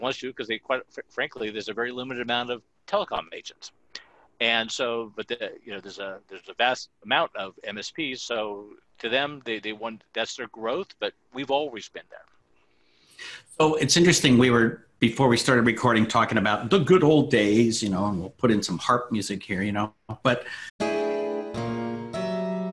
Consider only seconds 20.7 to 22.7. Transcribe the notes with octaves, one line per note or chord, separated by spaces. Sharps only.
A3 D4 E4 G#4 B4 G5
A#2 C#3 A#3
F#3 G3 E5 A#5